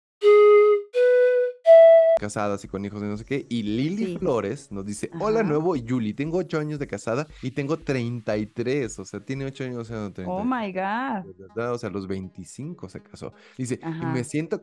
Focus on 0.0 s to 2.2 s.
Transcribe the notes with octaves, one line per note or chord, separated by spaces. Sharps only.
G#4
B4
E5